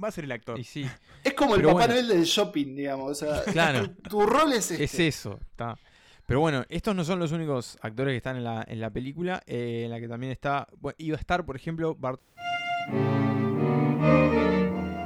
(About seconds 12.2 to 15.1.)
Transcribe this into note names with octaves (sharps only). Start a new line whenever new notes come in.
F5
A2 C#3 A3 C#4 G4
B2 D3 A#3 B3
D#2 D#3 D4 D#4 C5 D#5
F#3 D4 A4 A#4
E2 F5